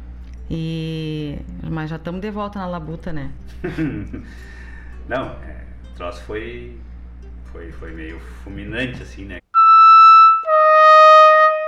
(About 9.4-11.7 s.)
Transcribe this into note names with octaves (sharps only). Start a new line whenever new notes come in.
E6
D#5